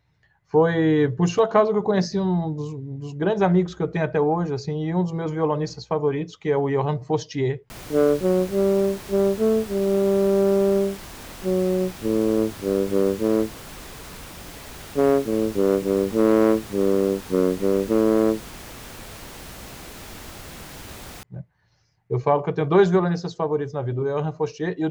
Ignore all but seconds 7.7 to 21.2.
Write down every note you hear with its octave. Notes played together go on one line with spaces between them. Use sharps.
D3
F#3
G3
G3
A3
G3
F#3
A2
G2
G2
A2
C#3
A2
G2
G2
A2
G2
F#2
G2
A2